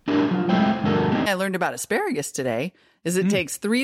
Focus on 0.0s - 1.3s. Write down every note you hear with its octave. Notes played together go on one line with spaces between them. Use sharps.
D4 E4 G4 A#4
F#3 F4
G#3 A3 C4 E4 C5 G5
D2 G2 F#4 A4 A#4
A#3 C4 D4 D#4 G4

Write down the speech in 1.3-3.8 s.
I learned about asparagus today is it takes three